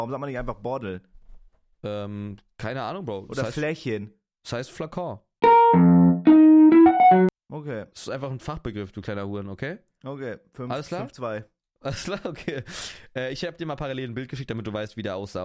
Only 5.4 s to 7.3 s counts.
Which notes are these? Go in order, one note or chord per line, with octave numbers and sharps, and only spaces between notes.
A#4
F2
D#4
E4
F#5
F#5
F#3